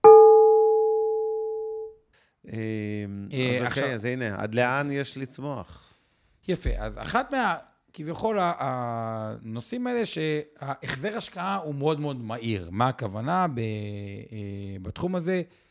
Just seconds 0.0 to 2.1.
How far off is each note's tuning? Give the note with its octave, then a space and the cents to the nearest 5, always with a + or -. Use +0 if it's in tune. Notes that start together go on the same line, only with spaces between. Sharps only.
A4 -5 G#5 +0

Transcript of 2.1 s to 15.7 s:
אה, אז אוקיי, אז הנה, עד לאן יש לצמוח? יפה, אז אחת מה... כביכול הנושאים האלה שההחזר השקעה הוא מאוד מאוד מהיר. מה הכוונה אה, בתחום הזה?